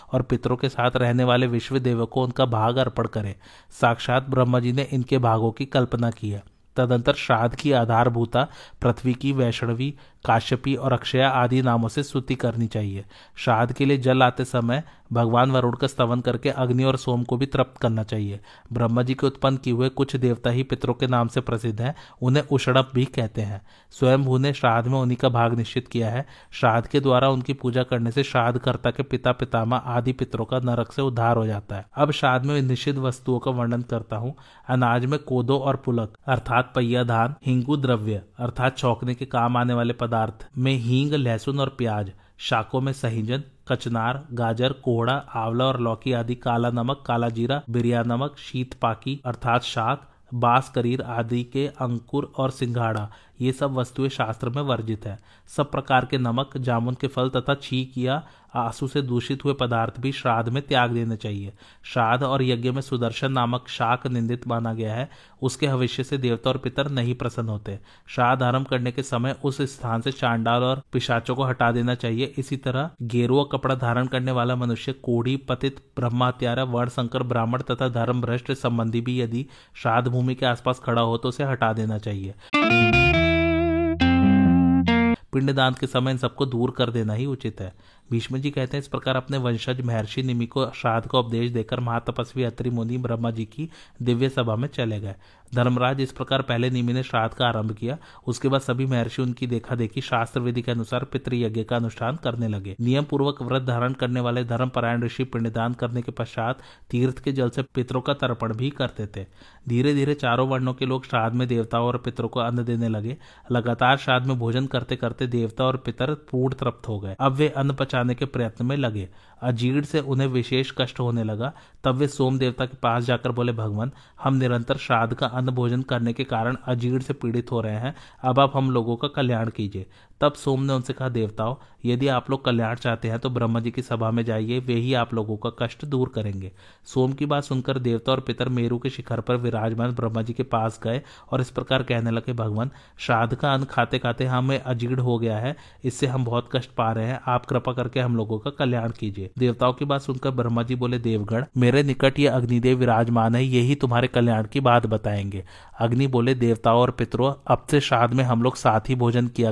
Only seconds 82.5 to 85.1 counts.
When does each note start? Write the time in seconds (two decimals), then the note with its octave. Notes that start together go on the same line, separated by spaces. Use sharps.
82.54 D4
82.62 A3 E4
82.70 A#2 A#3 F4
82.81 A2 A3
82.92 C2 C3 F4
83.03 D2 D3
83.13 E2 E3 E4
84.01 F2 F3 C4
84.22 G2 G3
84.44 F2 F3
84.88 A#3